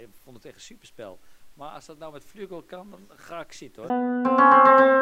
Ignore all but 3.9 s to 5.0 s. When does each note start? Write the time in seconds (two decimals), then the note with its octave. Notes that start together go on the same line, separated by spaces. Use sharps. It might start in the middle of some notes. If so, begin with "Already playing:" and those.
Already playing: B3
4.25 C4
4.38 C#4
4.51 C4
4.65 C4
4.78 C4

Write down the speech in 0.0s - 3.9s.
Ik vond het echt een superspel. Maar als dat nou met Vlugel kan, dan ga ik zitten hoor.